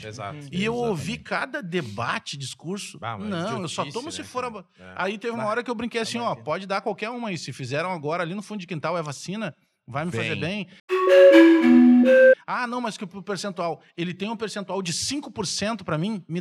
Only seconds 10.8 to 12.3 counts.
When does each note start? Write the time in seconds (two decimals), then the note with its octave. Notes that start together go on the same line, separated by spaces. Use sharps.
10.90 F#4
11.08 C#5
11.32 E4
11.62 B3
12.04 C5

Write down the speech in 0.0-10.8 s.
cara. Exato. E eu Exatamente. ouvi cada debate, discurso. Ah, mas não, eu só tomo se né, for. a... É. Aí teve uma hora que eu brinquei assim, ó, pode dar qualquer uma aí. Se fizeram agora ali no fundo de quintal é vacina, vai me fazer Vem. bem.